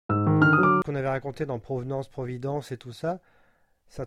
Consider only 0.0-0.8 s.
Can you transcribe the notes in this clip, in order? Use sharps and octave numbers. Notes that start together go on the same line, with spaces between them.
G#2 E6
D#3
D3 F6
D#6
F#3
D6